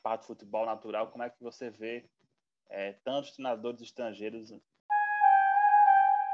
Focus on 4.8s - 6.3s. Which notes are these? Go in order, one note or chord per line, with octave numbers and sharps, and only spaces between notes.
G#5
G5
G#5
G5